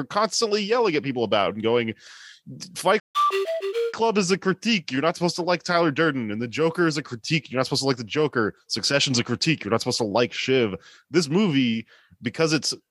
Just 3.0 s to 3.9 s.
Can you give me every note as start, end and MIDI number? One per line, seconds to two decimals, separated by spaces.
3.15 3.29 86
3.32 3.45 67
3.46 3.60 76
3.61 3.73 67
3.74 3.87 70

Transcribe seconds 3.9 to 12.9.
Club is a critique. You're not supposed to like Tyler Durden, and the Joker is a critique. You're not supposed to like the Joker. Succession's a critique. You're not supposed to like Shiv. This movie, because it's